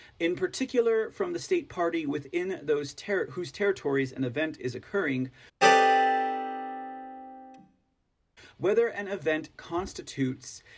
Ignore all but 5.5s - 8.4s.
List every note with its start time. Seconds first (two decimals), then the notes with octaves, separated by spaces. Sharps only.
5.61 C4 D#4 G4 A4 B4 D5